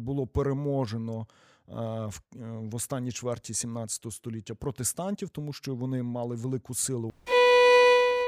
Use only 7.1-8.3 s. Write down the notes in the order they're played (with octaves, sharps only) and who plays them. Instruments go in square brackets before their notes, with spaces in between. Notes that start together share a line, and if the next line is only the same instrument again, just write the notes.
[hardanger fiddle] B4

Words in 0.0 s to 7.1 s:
було переможено в останній чверті 17 століття протестантів, тому що вони мали велику силу